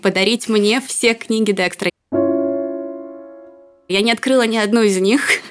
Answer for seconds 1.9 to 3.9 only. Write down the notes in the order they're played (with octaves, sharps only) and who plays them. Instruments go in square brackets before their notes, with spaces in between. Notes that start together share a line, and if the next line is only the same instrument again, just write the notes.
[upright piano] C#4 E4 F4 C#5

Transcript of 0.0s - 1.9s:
подарить мне все книги Декстера.